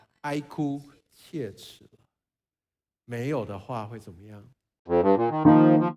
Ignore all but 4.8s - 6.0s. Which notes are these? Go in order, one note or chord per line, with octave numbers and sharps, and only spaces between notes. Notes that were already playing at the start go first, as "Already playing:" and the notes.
F2
G2
A#2
D#3
D#3 F3 A#3 D#4
F3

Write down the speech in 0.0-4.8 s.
哀哭切齿了。没有的话会怎么样？